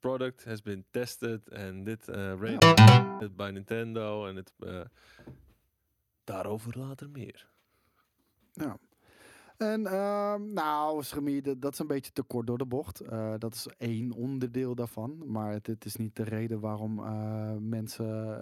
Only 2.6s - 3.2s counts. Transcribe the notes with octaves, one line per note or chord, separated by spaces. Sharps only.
E3
A2
B2